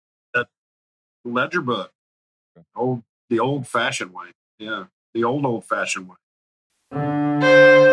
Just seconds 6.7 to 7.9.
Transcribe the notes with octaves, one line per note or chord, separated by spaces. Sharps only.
D3
C5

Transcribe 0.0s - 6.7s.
That ledger book, old the old fashioned way. Yeah, the old old fashioned way.